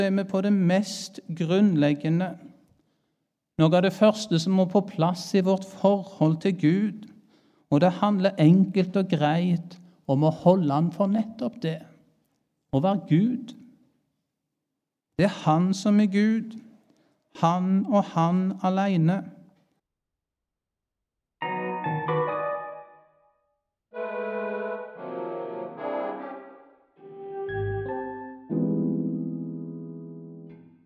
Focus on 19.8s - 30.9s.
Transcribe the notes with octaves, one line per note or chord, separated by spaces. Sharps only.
F#3 B3 D#4 A#5
D#3 A5
F#4 B4 B5 D6
D5 D#5 G#5 D6 D#6
G#3 A3 B4
C3 D#3 F3 F#3 A#3
G3 A#3 C4 D4 E4 G#4
C#4 G4
G4
G#1 G#6
C4 A5
E3 G3 G#3 B3 C4 D#4